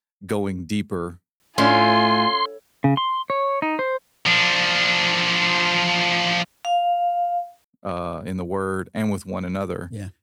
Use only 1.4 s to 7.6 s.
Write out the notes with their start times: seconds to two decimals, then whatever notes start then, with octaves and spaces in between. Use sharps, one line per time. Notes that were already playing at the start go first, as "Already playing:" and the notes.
1.58 A2 C#4 F4 G#5 C6
2.84 C#3
2.97 C6
3.30 C#5
3.62 D#4
3.79 C5
4.26 F3 D4
6.65 F5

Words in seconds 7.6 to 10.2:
uh, in the word and with one another. Yeah.